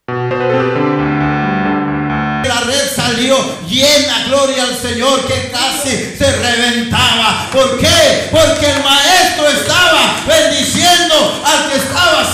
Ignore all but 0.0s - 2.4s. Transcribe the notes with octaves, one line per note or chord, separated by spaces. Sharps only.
B2
B2 C5
B4
C4 A4
G4 B4
D3
D2
D2
G3
D3
D2
D2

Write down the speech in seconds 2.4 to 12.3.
la red salió llena, gloria al Señor, que casi se reventaba. ¿Por qué? Porque el maestro estaba bendiciendo al que estaba